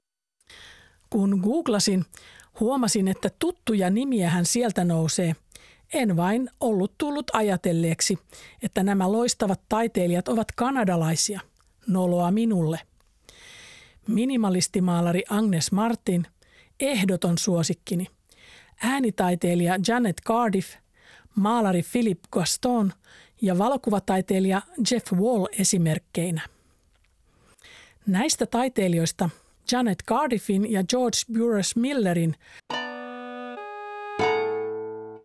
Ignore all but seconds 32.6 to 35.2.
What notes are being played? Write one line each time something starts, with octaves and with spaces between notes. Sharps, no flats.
B3 D5 A#5
G#4
A2 A4 F#5 A#5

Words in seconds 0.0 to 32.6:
Kun googlasin, huomasin, että tuttuja nimiähän sieltä nousee. En vain ollut tullut ajatelleeksi, että nämä loistavat taiteilijat ovat kanadalaisia. Noloa minulle. Minimalistimaalari Agnes Martin, ehdoton suosikkini. Äänitaiteilija Janet Cardiff, maalari Philip Gaston ja valokuvataiteilija Jeff Wall esimerkkeinä. Näistä taiteilijoista Janet Cardiffin ja George Burroughs Millerin